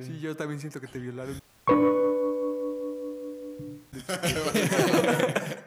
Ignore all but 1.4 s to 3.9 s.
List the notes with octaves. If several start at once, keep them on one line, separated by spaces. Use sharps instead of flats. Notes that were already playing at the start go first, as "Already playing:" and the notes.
D4 B4 C#6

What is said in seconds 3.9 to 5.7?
de-